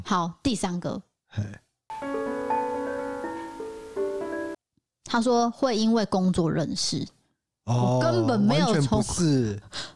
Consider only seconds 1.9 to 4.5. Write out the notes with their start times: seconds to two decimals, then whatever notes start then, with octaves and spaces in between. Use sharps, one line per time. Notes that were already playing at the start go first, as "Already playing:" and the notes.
Already playing: A5
2.02 C#4
2.14 A4
2.26 B3
2.50 B3 A5
2.74 C#4
2.87 C#5
2.99 C#4
3.24 E4
3.60 A4
3.96 D4 G4
4.21 E4
4.33 D5